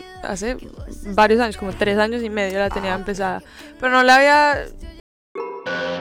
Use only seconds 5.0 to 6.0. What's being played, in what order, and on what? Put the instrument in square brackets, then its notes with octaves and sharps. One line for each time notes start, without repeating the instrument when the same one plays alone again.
[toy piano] G4 A#4 B5
[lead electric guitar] F2 [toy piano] C5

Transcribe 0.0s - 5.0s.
hace varios años, como tres años y medio la tenía Ah, empezada, pero no le había